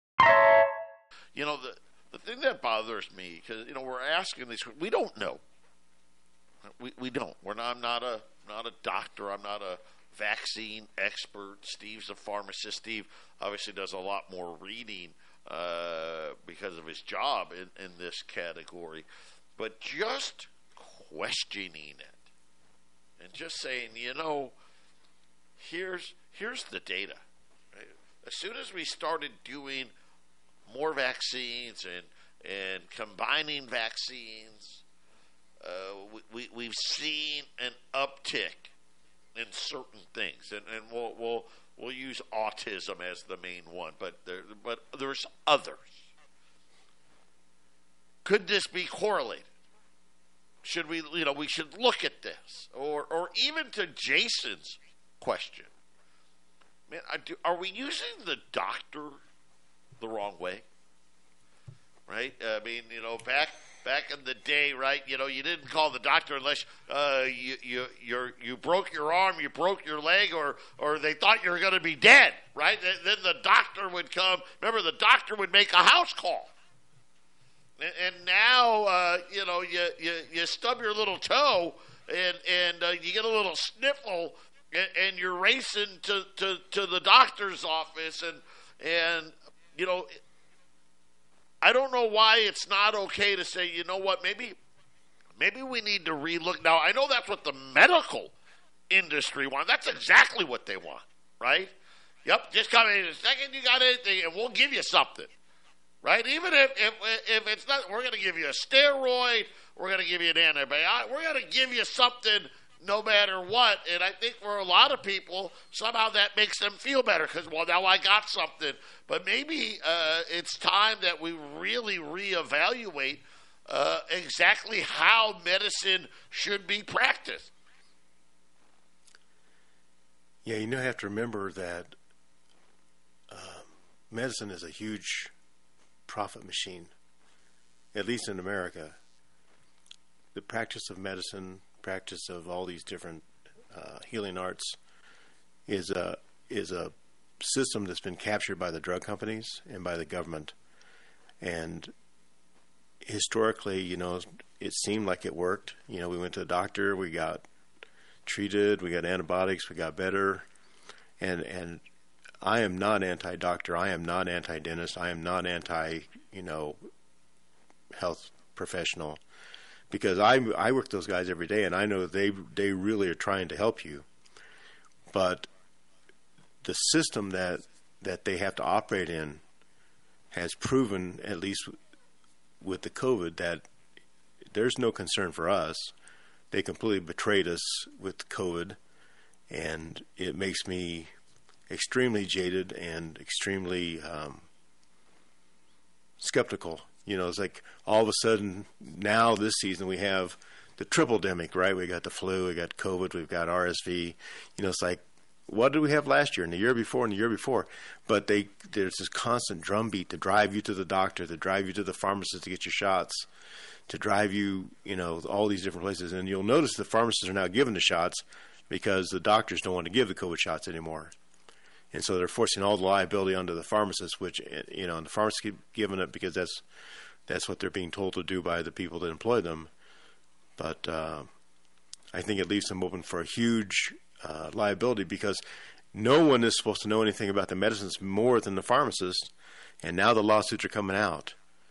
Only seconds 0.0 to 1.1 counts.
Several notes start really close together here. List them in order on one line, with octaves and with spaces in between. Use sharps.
C6 A#5 E5 C#5 A5